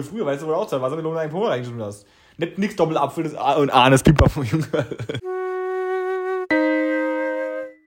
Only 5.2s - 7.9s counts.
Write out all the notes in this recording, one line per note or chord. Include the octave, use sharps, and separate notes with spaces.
F#4
D#4 C5 B6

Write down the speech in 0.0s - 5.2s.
früher, weißt du, wo du auch zwei Wassermelone in Cola reingeschmissen hast. Nicht nix Doppelapfel das A und A, das auf Junge.